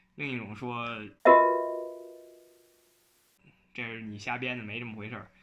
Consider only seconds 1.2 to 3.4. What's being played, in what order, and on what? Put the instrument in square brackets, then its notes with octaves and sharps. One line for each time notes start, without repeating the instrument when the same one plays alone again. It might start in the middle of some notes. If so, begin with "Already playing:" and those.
[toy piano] F4 F#4 A#4 B4 D#5 E5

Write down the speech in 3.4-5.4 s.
这是你瞎编的，没这么回事儿。